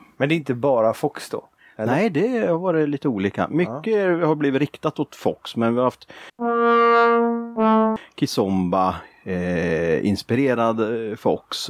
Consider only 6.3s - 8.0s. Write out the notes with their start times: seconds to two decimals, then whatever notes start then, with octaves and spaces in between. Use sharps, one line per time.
6.41 A#3
7.58 A3